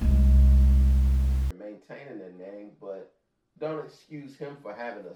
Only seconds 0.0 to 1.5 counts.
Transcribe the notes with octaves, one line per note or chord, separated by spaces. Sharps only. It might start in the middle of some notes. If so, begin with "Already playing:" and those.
C2 G#3